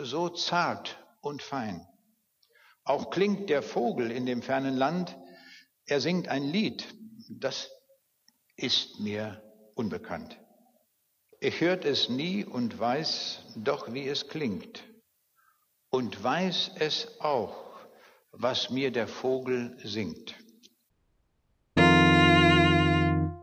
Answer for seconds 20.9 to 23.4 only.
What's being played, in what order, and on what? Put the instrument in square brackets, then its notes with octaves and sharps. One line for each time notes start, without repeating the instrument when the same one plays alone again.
[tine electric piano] F2 D#3 D#4 [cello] F4